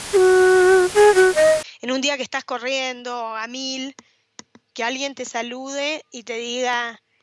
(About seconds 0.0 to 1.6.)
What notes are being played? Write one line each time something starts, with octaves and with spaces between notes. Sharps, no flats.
G#4
F#4
G#4
F#4
D#5